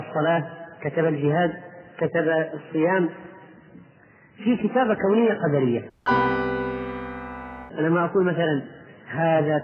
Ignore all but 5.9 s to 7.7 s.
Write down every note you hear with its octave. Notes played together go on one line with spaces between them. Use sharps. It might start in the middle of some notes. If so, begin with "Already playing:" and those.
C2 B3 G4 B5 F#6